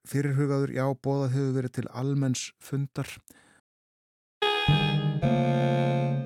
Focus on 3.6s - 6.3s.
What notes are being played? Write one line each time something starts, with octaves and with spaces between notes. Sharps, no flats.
G#4
D3 D#3 G3
C#3 F3 A3 A#3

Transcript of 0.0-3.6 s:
fyrirhugaður, já, bóðað hefur verið til almenns fundar